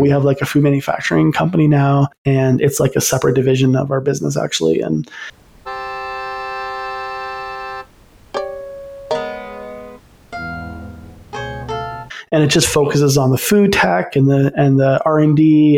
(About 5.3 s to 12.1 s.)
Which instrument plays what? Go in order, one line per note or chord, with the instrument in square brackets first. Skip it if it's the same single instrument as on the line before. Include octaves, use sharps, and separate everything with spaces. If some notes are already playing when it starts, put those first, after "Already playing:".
[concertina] G4 C5 A5 E6
[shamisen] G4 D5 [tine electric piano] C#5
[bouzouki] G#3 B3 [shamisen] A#4 [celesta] D#5
[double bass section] E2 G#2 [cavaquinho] F5
[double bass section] C#2 B2 [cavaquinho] G#4 C5 C#5
[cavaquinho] A4 F5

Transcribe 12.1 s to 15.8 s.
and it just focuses on the food tech and the and the R and D